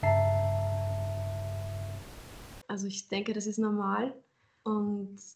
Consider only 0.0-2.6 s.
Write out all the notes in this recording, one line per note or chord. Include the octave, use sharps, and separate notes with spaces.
G2 C#3 E5 A5 A#5 C7